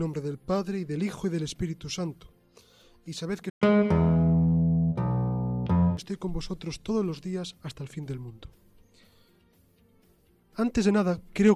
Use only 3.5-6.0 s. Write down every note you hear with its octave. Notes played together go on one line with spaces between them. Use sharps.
G#3
E2
B1
F2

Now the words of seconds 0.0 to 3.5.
nombre del Padre y del Hijo y del Espíritu Santo, y sabed que